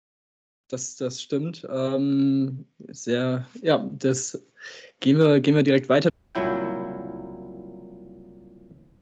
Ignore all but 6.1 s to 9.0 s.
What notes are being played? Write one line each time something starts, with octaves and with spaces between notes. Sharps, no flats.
C2 A#2 C#3 F#3 E4 G5